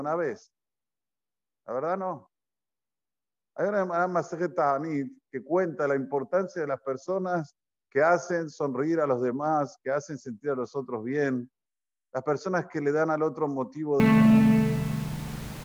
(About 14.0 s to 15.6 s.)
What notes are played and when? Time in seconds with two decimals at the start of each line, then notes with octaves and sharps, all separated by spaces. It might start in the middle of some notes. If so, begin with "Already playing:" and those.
Already playing: C3 D#3 G3 A3 C4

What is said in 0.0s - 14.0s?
una vez. La verdad no. Hay una Masejet que cuenta la importancia de las personas que hacen sonreír a los demás, que hacen sentir a los otros bien, las personas que le dan al otro motivo